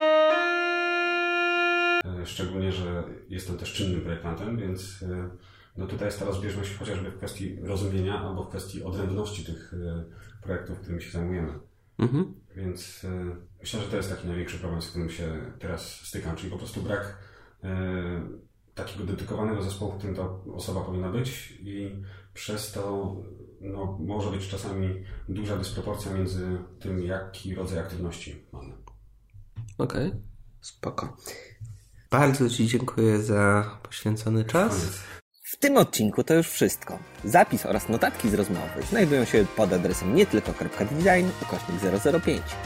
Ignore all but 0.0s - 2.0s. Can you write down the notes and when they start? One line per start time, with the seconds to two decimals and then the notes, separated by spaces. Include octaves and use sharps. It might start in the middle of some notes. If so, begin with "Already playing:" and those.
Already playing: D#4
0.30 F4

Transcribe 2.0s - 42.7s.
Szczególnie, że jestem też czynnym projektantem, więc no tutaj jest ta rozbieżność chociażby w kwestii rozumienia albo w kwestii odrębności tych projektów, którymi się zajmujemy. Mhm. Więc e, myślę, że to jest taki największy problem, z którym się teraz stykam, czyli po prostu brak e, takiego dedykowanego zespołu, w którym ta osoba powinna być i przez to no, może być czasami duża dysproporcja między tym, jaki rodzaj aktywności mamy. Okej, okay. spoko. Bardzo Ci dziękuję za poświęcony czas. W tym odcinku to już wszystko. Zapis oraz notatki z rozmowy znajdują się pod adresem nietylko.design ukośnik 005.